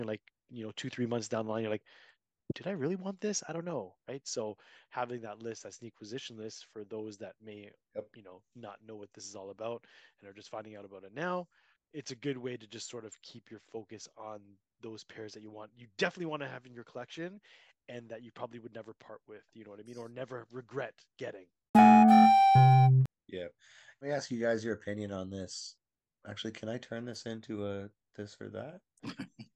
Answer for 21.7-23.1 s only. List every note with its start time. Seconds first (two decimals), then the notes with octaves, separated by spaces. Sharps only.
21.75 A3 F#5 G#5
22.08 G5
22.55 C3